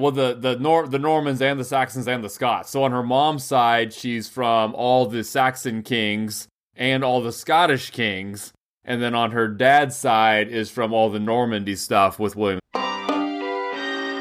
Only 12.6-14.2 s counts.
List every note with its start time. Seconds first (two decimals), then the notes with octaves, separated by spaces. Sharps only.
12.75 G2 C4 A#5 B5 D6
13.09 D4 G4 D#5 F5
13.42 B4
13.73 C#4 G4 G6 A#6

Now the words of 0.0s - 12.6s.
Well, the the Nor- the Normans and the Saxons and the Scots. So on her mom's side, she's from all the Saxon kings and all the Scottish kings, and then on her dad's side is from all the Normandy stuff with William